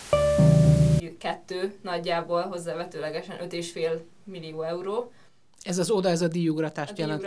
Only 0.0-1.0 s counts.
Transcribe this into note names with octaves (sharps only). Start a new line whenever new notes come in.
D2 D5
C3 D#3 F#3
D2